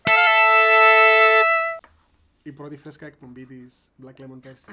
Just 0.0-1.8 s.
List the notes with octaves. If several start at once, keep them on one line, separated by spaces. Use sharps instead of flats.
A4 E5
F5
E5